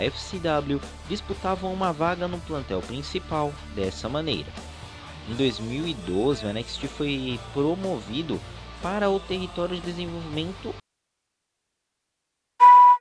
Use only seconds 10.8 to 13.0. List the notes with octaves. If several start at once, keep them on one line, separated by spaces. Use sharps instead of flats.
B5